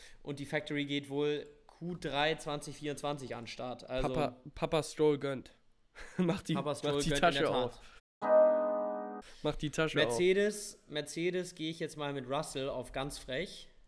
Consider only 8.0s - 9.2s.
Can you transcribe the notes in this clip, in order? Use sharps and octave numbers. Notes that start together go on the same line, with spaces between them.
G#3 B3 D4 D#4